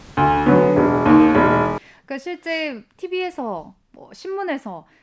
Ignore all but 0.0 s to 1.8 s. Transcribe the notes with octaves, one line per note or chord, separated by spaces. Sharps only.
D2
D3 F#3 B3
E1
D#2 D#3
E1